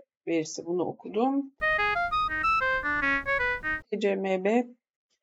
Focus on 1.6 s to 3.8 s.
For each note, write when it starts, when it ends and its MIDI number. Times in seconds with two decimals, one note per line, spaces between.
1.62 1.74 75
1.79 1.91 68
1.96 2.07 77
2.12 2.26 87
2.30 2.41 63
2.44 2.57 88
2.61 2.78 72
2.84 3.01 62
3.02 3.17 61
3.27 3.35 73
3.40 3.55 71
3.64 3.75 63